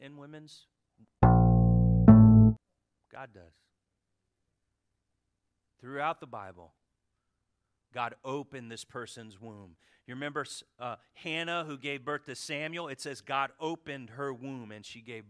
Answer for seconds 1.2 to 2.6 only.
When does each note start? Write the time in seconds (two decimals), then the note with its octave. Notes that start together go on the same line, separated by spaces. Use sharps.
1.23 A#1
2.08 G#1 A2 A3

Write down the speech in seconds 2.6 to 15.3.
God does. Throughout the Bible, God opened this person's womb. You remember uh, Hannah who gave birth to Samuel? It says God opened her womb and she gave